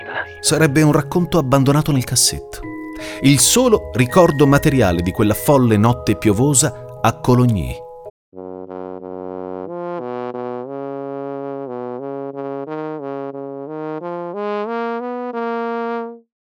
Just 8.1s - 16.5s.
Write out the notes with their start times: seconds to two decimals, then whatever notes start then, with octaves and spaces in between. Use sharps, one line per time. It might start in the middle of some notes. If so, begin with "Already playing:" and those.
8.34 F#2
8.67 F#2
9.01 F#2
9.67 F3
10.00 B2
10.34 B2
10.67 C#3
11.68 B2
12.00 C#3
12.34 C#3
12.67 D#3
13.01 C#3
13.33 C#3
13.67 D#3
14.01 F3
14.34 G#3
14.68 A#3
15.00 B3
15.33 A#3